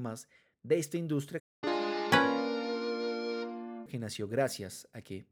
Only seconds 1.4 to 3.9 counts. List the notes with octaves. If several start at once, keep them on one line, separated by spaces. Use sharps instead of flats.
D4 F4 G#4 D#5
A#3 C#4 A#4 B4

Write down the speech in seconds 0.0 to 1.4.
más de esta industria